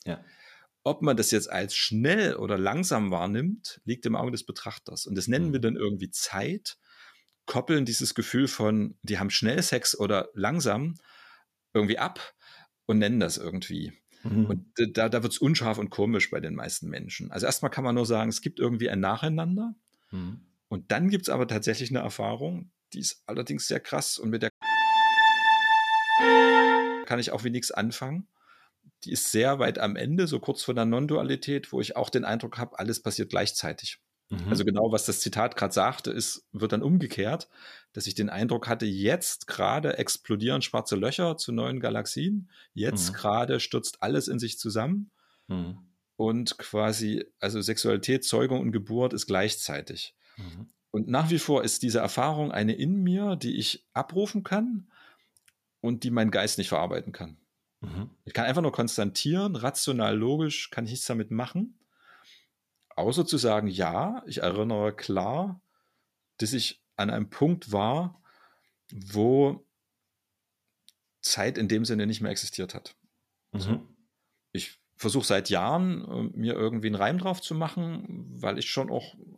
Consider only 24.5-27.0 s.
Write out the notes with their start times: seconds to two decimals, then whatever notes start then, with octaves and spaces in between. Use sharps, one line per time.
24.64 A5 A6
26.19 C4 A#4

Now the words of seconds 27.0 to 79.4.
kann ich auch wie nichts anfangen die ist sehr weit am Ende, so kurz vor der Non-Dualität, wo ich auch den Eindruck habe, alles passiert gleichzeitig. Mhm. Also genau, was das Zitat gerade sagte, ist, wird dann umgekehrt, dass ich den Eindruck hatte, jetzt gerade explodieren schwarze Löcher zu neuen Galaxien, jetzt mhm. gerade stürzt alles in sich zusammen mhm. Und quasi, also Sexualität, Zeugung und Geburt ist gleichzeitig. Mhm. Und nach wie vor ist diese Erfahrung eine in mir, die ich abrufen kann und die mein Geist nicht verarbeiten kann. Mhm. Ich kann einfach nur konstatieren, rational, logisch kann ich nichts damit machen. Außer zu sagen, ja, ich erinnere klar, dass ich an einem Punkt war, wo Zeit in dem Sinne nicht mehr existiert hat. Mhm. Versuche seit Jahren, äh, mir irgendwie einen Reim drauf zu machen, weil ich schon auch